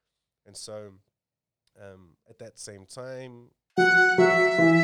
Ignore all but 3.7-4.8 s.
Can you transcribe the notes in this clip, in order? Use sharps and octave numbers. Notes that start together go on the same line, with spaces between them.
F#3 F#5
F#3 E5
E3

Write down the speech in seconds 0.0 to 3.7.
And so um, at that same time,